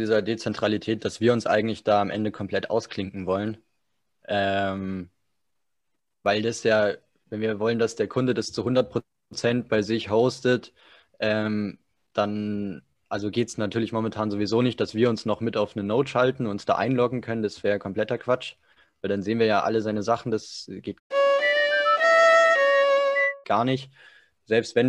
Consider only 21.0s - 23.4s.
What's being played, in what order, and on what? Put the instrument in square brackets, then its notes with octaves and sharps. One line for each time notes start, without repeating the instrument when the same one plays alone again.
[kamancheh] C#5
[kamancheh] D5 [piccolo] B6
[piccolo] A#6
G6
E6
[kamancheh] E5 [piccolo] A#6
[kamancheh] C#5
[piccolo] B6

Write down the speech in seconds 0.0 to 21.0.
dieser Dezentralität, dass wir uns eigentlich da am Ende komplett ausklinken wollen. Ähm, weil das ja, wenn wir wollen, dass der Kunde das zu 100 Prozent bei sich hostet, ähm, dann also geht es natürlich momentan sowieso nicht, dass wir uns noch mit auf eine Node schalten, uns da einloggen können. Das wäre kompletter Quatsch, weil dann sehen wir ja alle seine Sachen. Das geht